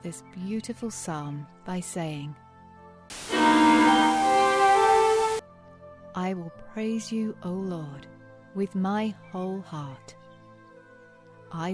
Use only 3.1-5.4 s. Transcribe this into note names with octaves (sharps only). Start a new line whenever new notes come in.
A#3 D4 D#4 F#4 B4
G5
G4 C5
A4